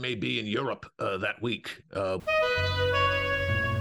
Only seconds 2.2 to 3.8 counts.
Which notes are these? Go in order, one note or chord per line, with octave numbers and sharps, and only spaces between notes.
D#5
B4
F#1
C#5
C#5
G2 A#2 A3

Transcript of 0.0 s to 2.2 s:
may be in Europe uh, that week. Uh,